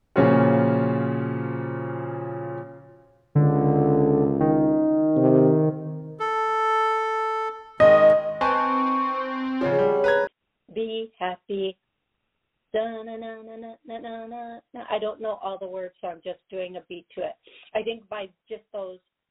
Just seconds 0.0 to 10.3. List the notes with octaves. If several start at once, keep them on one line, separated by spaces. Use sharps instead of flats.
A#2 C#3 F3 C#4 F4 F#4
C#2 D3
D#3
C3
A4
D#3 G#3 D#5
C4 D#4 B4 C5 G#5 A5 C#6
C#3 F3 G#3 C#4 F#4 C#5
G3
B4 A#5 G#6